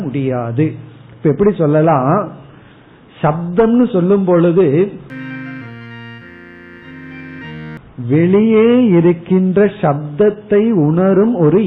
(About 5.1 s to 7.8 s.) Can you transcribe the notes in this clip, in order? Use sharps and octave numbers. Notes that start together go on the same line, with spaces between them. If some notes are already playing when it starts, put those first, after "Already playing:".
Already playing: C3 D#3 C4
A#5
G5
F5
A#2 A#3 F5
C6
A#5
F2 F3 A#3
F2 D#3 C4 A#5
G5
D#2 D#3 A#3 A#5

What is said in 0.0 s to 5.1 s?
முடியாது. இப்ப எப்படி சொல்லலாம்? சப்தம்னு சொல்லும் பொழுது